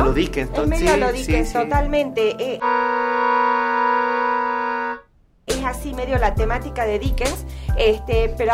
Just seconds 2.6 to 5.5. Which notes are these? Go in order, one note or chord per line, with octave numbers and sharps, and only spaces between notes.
B3 A#4 B4 C#5